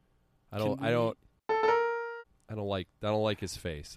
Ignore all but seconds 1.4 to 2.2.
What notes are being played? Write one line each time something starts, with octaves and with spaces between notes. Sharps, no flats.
A4
A4
A#4